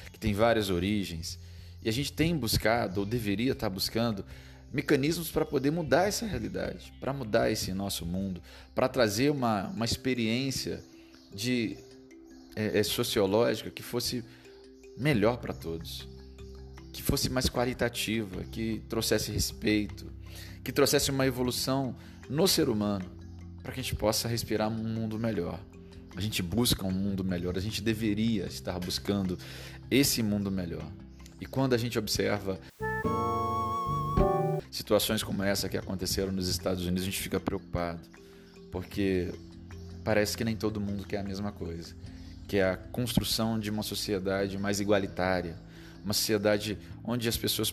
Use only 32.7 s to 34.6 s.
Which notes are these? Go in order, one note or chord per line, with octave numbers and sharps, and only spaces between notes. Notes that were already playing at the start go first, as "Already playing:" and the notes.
B1 A4
F2 A2 F3 A#3 D4 A4 C#6
G1 D2 D3
B2 D#3 F3 E4 F#4 G4 D5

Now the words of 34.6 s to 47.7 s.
situações como essa que aconteceram nos Estados Unidos, a gente fica preocupado, porque parece que nem todo mundo quer a mesma coisa, que é a construção de uma sociedade mais igualitária, uma sociedade onde as pessoas